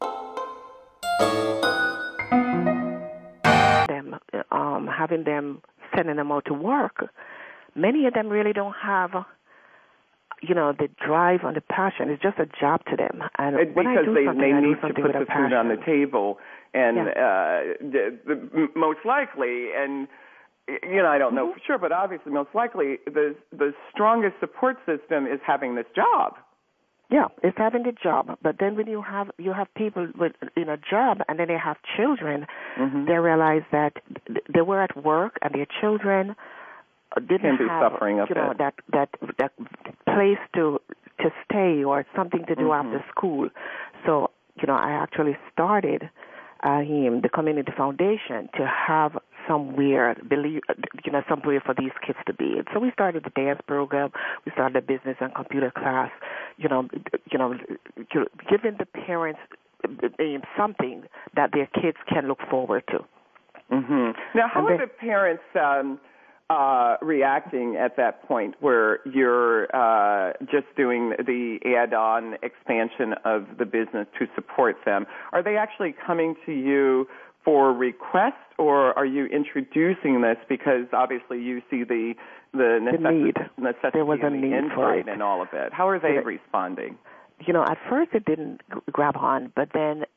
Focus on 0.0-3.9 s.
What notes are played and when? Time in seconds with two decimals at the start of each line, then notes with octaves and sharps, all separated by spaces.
0.01 C4 A4
0.37 C5
1.03 F5
1.20 A2 D#4 A4 C#5 D#5 A5
1.63 E3 F#3 C4 D#6 F#6
2.19 C7
2.32 B3
2.53 F3
2.66 D#5
3.44 D#2 G#2 A#3 D#5 F#5 G5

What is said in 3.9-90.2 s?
them, um, having them sending them out to work, many of them really don't have. You know the drive and the passion. It's just a job to them, and I because do they, they need to put the a passion. food on the table, and Yeah. uh, the, the, most likely, and you know, I don't know Mm-hmm. for sure, but obviously, most likely, the the strongest support system is having this job. Yeah, it's having the job. But then when you have you have people with in a job and then they have children, Mhm. they realize that they were at work and their children didn't have suffering you know that that that place to to stay or something to do Mhm. after school. So you know, I actually started uh, him the community foundation to have somewhere believe you know somewhere for these kids to be. And so we started the dance program, we started a business and computer class. You know, you know, giving the parents um, something that their kids can look forward to. hmm Now, how And are the parents um, uh, reacting at that point where you're uh, just doing the add-on expansion of the business to support them? Are they actually coming to you for requests, or are you introducing this because obviously you see the the, necessi- need. necessity There was a and the need for insight it. and all of it? How are they Yeah. responding? you know, at first it didn't grab on, but then,